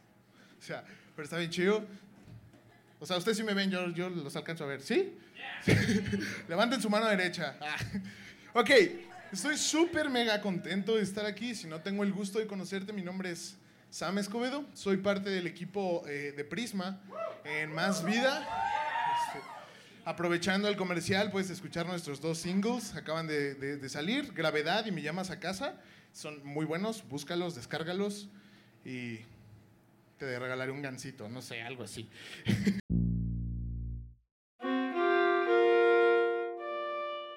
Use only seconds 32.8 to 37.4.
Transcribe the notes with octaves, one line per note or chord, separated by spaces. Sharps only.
A#1
C4 F#4
F4 G4
F4 A#4
D5